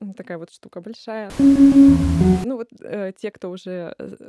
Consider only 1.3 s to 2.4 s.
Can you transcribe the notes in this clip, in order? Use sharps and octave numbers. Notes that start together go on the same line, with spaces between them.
C#4
C#4
C#4
E2
E2
F#3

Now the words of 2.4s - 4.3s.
Ну вот э, те, кто уже